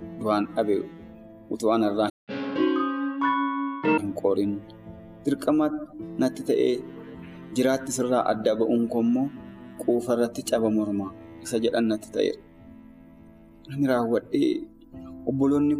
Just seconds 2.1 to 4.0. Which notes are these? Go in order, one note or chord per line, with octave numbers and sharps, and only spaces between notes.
G#3 C4 C#4
C#4 D#4 F#4 C5
D#6
B5 C#6 F#6 A6
F3 G3 A3 D#4 A#4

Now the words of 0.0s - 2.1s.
du'aan dhabe utuu anarraa